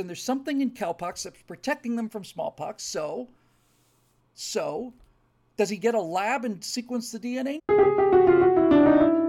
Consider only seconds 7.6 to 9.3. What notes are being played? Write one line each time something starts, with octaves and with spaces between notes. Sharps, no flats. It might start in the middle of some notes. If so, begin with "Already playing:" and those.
G#4
G4
G#4
G4
F#4
F4
F#4
E4
D4
D#4
E4